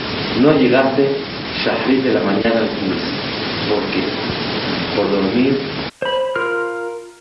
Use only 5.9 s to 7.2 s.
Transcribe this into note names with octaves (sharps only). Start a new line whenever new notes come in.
C5 B5
F4 A#4 F6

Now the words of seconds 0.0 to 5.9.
No llegaste shahrit de la mañana al knis. ¿Por qué? Por dormir